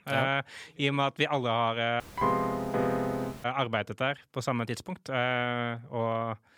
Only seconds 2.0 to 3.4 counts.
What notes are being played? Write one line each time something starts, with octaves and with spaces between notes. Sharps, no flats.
B5
C3 F3 G#3 B3 C6
C3 F3 G#3 B3